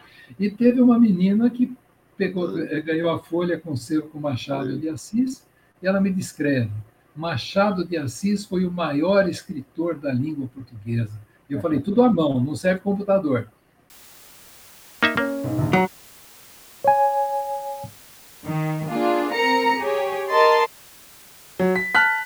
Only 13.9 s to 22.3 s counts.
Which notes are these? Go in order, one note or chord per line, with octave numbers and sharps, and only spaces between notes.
A#3 D#4 E5
A#3 C#4
B1 G#2
A#1 D#2
F#3 A#5
C#5 G#5
D#3
A#3 D4 F4 G#4
C4 A#4 A#5 C#7
G4 G#4 C#5
A#4 D#5 A5 C6 A6
F#3
B6
A5 F6 F#6 B6